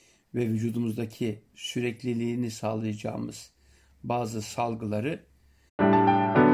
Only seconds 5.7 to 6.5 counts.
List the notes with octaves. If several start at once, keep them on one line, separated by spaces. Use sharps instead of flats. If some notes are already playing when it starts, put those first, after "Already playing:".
A2 G3 D4
A5
G5
D3 F#3 B3 D4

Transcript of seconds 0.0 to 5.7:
ve vücudumuzdaki sürekliliğini sağlayacağımız bazı salgıları